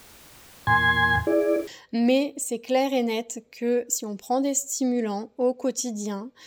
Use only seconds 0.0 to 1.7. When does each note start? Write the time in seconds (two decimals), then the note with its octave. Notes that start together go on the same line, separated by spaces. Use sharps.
0.67 E2 A#2 G#5 C6 G#6
1.27 E4 G#4 D5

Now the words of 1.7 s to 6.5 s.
mais c'est clair et net que si on prend des stimulants au quotidien,